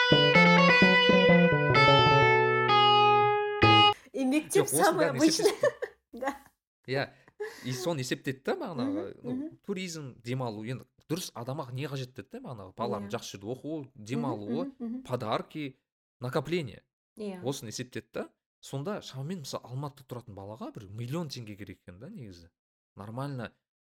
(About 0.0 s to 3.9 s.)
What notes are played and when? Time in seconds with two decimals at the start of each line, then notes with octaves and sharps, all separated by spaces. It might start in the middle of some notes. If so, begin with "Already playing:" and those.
Already playing: B4
0.12 D3
0.35 F3 A4
0.46 A4
0.58 C#5
0.70 B4
0.82 F#3
1.09 G#3
1.12 F#3
1.29 F3
1.52 D3
1.70 B2
1.75 C#3 A4
1.88 C#3
1.99 B2
2.06 D3
2.11 C#3
2.22 B2
2.69 G#4
3.63 A2 G#4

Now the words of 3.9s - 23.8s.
и мектеп самый обычный да иә и соны есептеді да бағанағы ну, туризм демалу енді дұрыс адамға не қажет деді да бағанағы балалардың Иә. жақсы жерде оқуы демалуы подарки накопление. Иә. Осыны есептеді да сонда шамамен мысалы алматыда тұратын балаға бір миллион теңге керек екен да негізі. Нормально